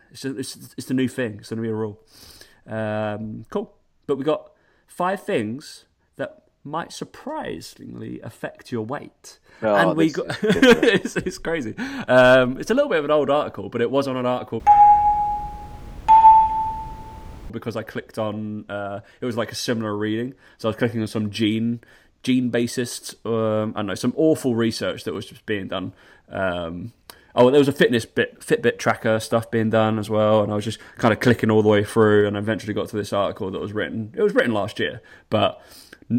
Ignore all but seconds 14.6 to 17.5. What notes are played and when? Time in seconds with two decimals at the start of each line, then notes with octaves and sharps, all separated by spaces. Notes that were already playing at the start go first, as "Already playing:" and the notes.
14.67 G#5
16.08 A5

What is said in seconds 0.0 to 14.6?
It's it's, it's the new thing. It's going to be a rule. Um, cool. But we got five things that might surprisingly affect your weight. Oh, and we got it's, it's crazy. Um, it's a little bit of an old article, but it was on an article